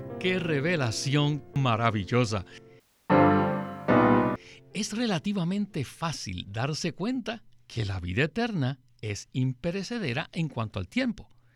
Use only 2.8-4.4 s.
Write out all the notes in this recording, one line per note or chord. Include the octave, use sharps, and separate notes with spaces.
G2 D3 G3 C4 F4
C2 A#2 G3 B3 D#4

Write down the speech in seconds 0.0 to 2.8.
qué revelación maravillosa.